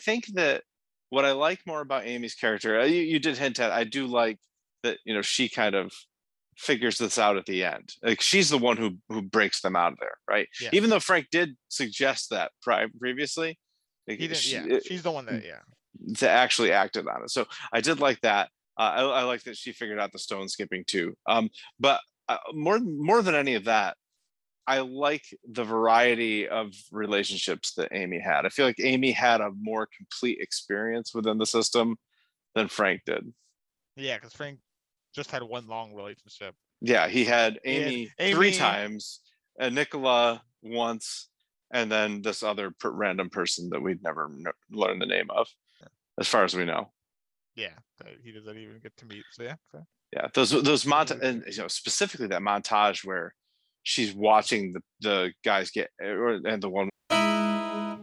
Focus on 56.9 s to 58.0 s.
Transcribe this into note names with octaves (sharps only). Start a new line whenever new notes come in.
G#3 D#4 E4 B4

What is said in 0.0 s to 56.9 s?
think that what I like more about Amy's character, uh, you, you did hint at. I do like that. You know, she kind of figures this out at the end. Like she's the one who who breaks them out of there, right? Yeah. Even though Frank did suggest that pri- previously, like, He didn't. she- Yeah, it- she's the one that. Yeah. to actually acted on it. So I did like that. Uh, I, I like that she figured out the stone skipping too. Um, but uh, more more than any of that, I like the variety of relationships that Amy had. I feel like Amy had a more complete experience within the system than Frank did. Yeah, because Frank just had one long relationship. Yeah, he had He had Amy, Amy- three times, and Nicola once, and then this other per- random person that we'd never kn- learned the name of, as far as we know. Yeah, he doesn't even get to meet. So yeah. So. yeah those those monta- and you know specifically that montage where she's watching the the guys get or and the one